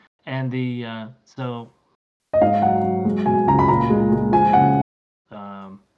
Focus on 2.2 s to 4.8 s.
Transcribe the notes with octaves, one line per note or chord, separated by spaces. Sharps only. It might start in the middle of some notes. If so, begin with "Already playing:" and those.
D#5
G#2 F5
F#3 F#5
F#3
G#3
B2 G#5
C#2 A#5
B5
A#2 A#5
G#3
G#3
F3 G#5
C#3 F#5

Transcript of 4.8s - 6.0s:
um,